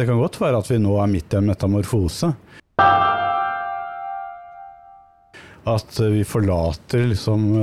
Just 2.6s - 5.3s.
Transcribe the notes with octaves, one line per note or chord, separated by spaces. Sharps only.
F5 G5 D6 E6 G6